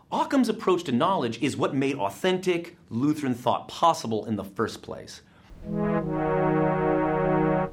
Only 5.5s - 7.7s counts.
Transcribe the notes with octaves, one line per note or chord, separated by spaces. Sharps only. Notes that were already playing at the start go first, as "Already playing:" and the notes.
E3 G#3
D#3 F#3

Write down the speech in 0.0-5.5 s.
Occam's approach to knowledge is what made authentic Lutheran thought possible in the first place,